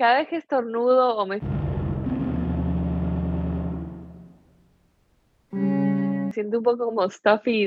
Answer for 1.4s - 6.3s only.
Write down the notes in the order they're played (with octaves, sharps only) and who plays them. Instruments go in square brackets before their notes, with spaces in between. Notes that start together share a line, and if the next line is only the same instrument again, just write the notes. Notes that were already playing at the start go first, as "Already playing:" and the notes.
[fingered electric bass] F1 C2 G2 D3
C#2 A#2 B3 C4
D#2 C3 F3 C4
[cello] C#3 C#4 [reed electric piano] G3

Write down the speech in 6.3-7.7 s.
siento un poco como stuffy